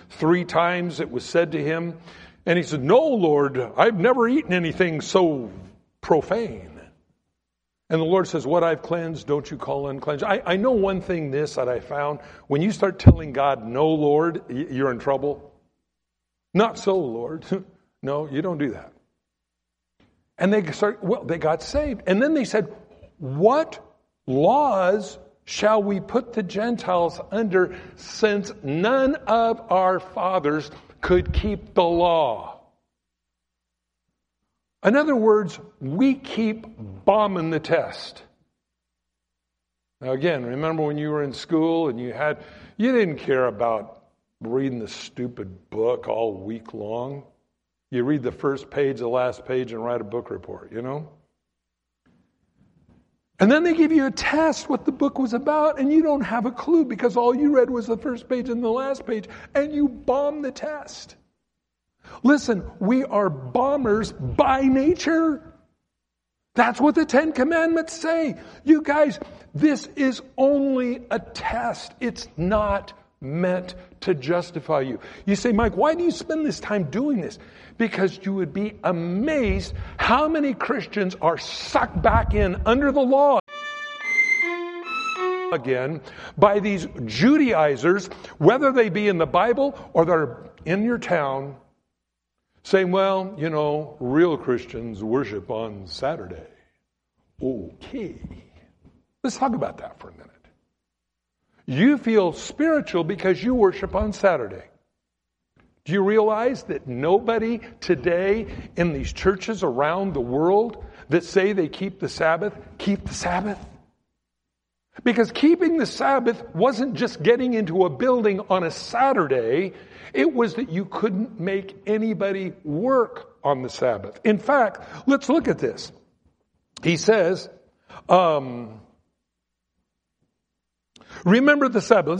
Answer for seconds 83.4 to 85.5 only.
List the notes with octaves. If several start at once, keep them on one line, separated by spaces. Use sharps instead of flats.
D5
C7
F4
E6
F#4